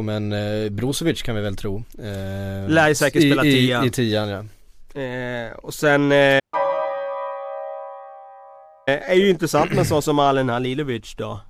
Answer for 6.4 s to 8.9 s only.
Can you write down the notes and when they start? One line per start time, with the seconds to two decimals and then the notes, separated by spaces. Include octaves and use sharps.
6.53 C#5 D#5 G5 B5 D6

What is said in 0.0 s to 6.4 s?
Men eh, Brozovic kan vi väl tro. Eh, Lär ju säkert i- spela i, tia. I, tian ja. Eh, och sen eh,